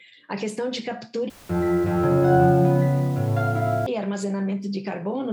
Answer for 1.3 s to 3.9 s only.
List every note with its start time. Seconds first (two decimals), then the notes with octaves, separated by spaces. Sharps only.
1.49 F2
1.62 B6
1.86 F2
2.03 C#3
2.24 F#5
2.39 F3
2.64 B3
2.82 B6
3.16 A2
3.36 F5
3.55 E4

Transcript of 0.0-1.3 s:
a questão de captura